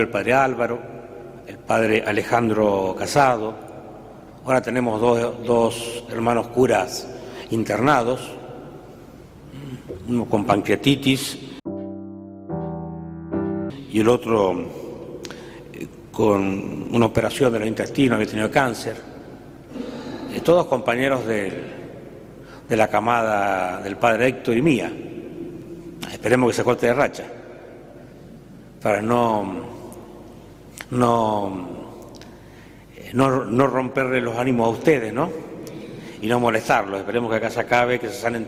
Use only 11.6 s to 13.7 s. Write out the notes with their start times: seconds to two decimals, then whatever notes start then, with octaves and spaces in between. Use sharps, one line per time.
11.65 G2 G3 E4
12.49 E2 E3 G3
13.32 G2 E3 G3 D4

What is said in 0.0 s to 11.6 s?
el padre Álvaro, el padre Alejandro Casado, ahora tenemos dos, dos hermanos curas internados, uno con pancreatitis